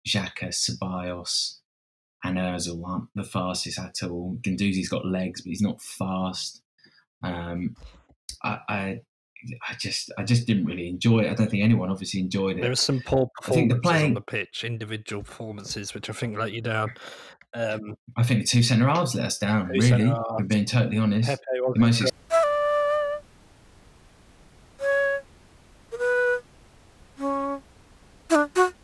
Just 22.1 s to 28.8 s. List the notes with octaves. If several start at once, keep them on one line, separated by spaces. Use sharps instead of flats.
E5
D5
C#5
A#4
B4
C#4
E4
D4
F#4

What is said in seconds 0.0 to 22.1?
Xhaka, Ceballos, and Özil aren't the fastest at all. Guendouzi's got legs, but he's not fast. Um, I, I, I just, I just didn't really enjoy it. I don't think anyone obviously enjoyed it. There was some poor I think the performances playing- on the pitch, individual performances, which I think let you down. Um, I think the two centre halves let us down. Really, if being totally honest. The most great.